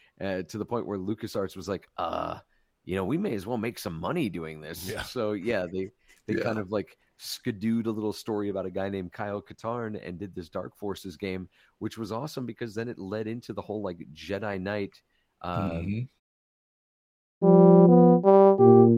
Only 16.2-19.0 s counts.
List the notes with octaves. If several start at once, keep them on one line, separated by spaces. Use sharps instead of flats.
F3 G3
B3
G3
A#2 G4